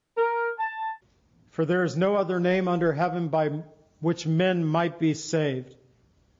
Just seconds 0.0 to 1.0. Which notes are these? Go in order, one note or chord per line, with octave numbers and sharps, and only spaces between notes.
A#4
A5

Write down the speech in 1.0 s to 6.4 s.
For there is no other name under heaven by which men might be saved.